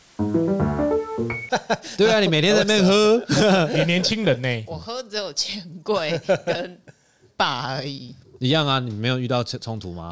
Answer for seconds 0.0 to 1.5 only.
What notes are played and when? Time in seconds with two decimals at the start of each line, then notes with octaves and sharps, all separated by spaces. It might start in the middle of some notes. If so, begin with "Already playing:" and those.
0.19 G#2
0.34 E3
0.48 G3
0.60 D2
0.79 D4
0.91 A4
1.18 A#2
1.30 C#7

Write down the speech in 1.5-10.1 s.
对啊，你每天在那边喝，你年轻人呢？我喝只有钱柜跟爸而已。一样啊，你没有遇到冲突吗？